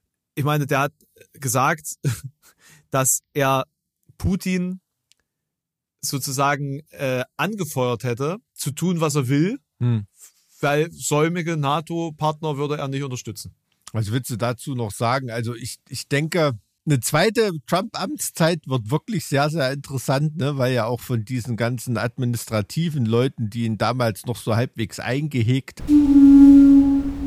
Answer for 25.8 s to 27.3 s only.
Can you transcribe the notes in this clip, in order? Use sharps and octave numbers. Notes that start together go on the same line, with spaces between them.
D4
C#4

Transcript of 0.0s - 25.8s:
ich meine, der hat gesagt, dass er Putin sozusagen äh, angefeuert hätte, zu tun, was er will, Hm. weil säumige NATO-Partner würde er nicht unterstützen. Was willst du dazu noch sagen? Also ich, ich denke, eine zweite Trump-Amtszeit wird wirklich sehr, sehr interessant, ne? weil ja auch von diesen ganzen administrativen Leuten, die ihn damals noch so halbwegs eingehegt